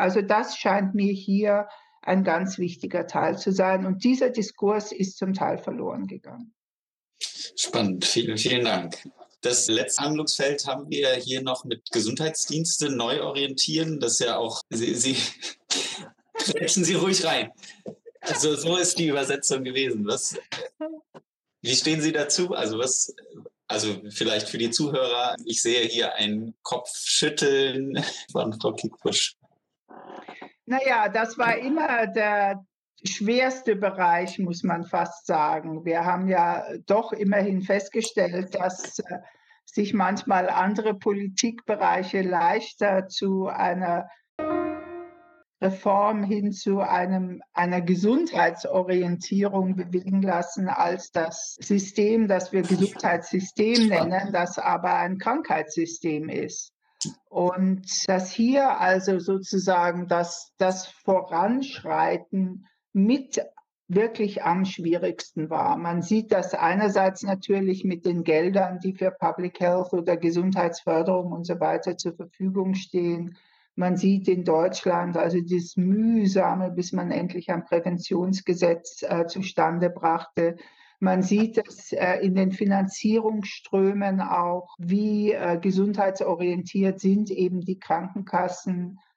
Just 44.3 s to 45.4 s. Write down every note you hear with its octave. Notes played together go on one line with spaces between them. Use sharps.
D#4
F4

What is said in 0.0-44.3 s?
Also das scheint mir hier ein ganz wichtiger Teil zu sein. Und dieser Diskurs ist zum Teil verloren gegangen. Spannend, vielen, vielen Dank. Das letzte Handlungsfeld haben wir hier noch mit Gesundheitsdienste neu orientieren. Das ist ja auch, Sie, Sie Quetschen Sie ruhig rein. Also so ist die Übersetzung gewesen. Was, wie stehen Sie dazu? Also was, also vielleicht für die Zuhörer, ich sehe hier ein Kopfschütteln von Frau Kickbusch. Naja, das war immer der schwerste Bereich, muss man fast sagen. Wir haben ja doch immerhin festgestellt, dass äh, sich manchmal andere Politikbereiche leichter zu einer